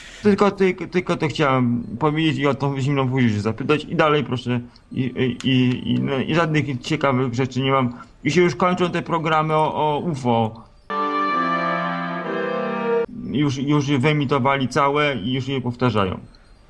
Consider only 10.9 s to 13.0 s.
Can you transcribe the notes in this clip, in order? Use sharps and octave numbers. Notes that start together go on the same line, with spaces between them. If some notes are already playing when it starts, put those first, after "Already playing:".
Already playing: D3 G3 D4 D5
F3 C4 E4
E3 G3 A#3 C5
A#4